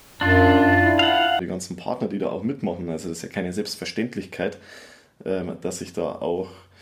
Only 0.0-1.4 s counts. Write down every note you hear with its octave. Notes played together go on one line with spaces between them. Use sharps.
F#2 D4 F4
E4
F5 F#5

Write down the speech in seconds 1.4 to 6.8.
die ganzen Partner, die da auch mitmachen. Also das ist ja keine Selbstverständlichkeit, äh, dass sich da auch